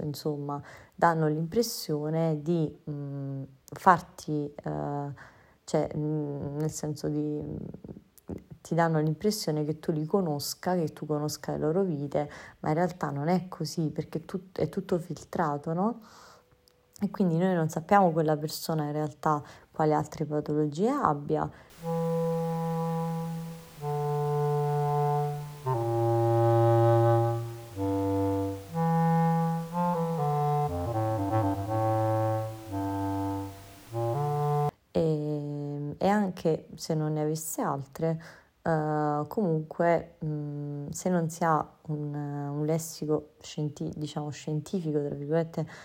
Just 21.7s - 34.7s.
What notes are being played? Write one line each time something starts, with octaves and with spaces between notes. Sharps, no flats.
E3
D3
C3
A#2
G2
E3
F3
E3
D3
F2
A#2
A2
G2
A2
G2
G2
A2
G2
A#2
D3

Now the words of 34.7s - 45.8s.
e, e anche se non ne avesse altre, uh, comunque mh, se non si ha un, un lessico scienti- diciamo scientifico, tra virgolette,